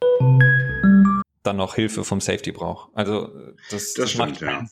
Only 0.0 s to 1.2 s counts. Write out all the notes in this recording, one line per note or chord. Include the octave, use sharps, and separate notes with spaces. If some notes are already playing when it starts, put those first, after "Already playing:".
B4
C3
G#6
B1
G3
D6